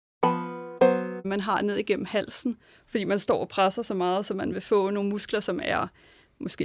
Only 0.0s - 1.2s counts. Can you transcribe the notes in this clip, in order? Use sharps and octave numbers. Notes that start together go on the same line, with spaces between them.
F3 B3 A5 B5
F#3 B3 C5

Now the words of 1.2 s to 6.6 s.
man har ned igennem halsen, fordi man står og presser så meget, så man vil få nogle muskler, som er måske